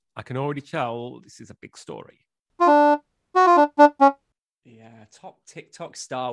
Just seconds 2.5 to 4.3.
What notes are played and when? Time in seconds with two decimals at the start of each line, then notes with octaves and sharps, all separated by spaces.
2.60 F4
2.67 D4
3.36 F#4
3.46 F4
3.57 D4
3.78 D4
4.01 C#4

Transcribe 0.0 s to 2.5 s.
I can already tell this is a big story.